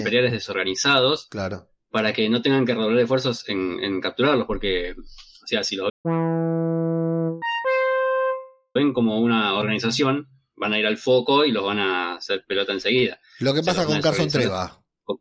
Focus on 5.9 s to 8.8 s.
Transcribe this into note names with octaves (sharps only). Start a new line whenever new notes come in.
E3
A#5
C5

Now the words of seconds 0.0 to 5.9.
imperiales desorganizados Claro. para que no tengan que redoblar esfuerzos en, en capturarlos, porque, o sea, si los